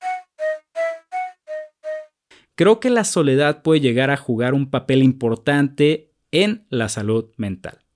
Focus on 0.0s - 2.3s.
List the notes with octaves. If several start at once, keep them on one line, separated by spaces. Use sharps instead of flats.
F#5
D#5
E5
F#5
D#5
D#5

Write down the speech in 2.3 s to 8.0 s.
creo que la soledad puede llegar a jugar un papel importante en la salud mental.